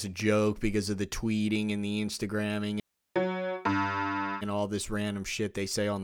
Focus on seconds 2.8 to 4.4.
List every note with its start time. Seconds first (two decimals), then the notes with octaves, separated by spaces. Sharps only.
3.16 F#3
3.65 G2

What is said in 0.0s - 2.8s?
a joke because of the tweeting and the Instagramming